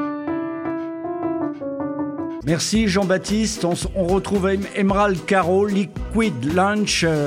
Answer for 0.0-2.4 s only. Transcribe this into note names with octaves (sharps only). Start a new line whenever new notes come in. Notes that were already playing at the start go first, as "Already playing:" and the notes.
Already playing: D4
E4
E4
F4
E4
D4
C#4
D4
D4
E4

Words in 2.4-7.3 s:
Merci Jean-Baptiste. On, retrouve Em- Emerald Caro, Liquid Lunch,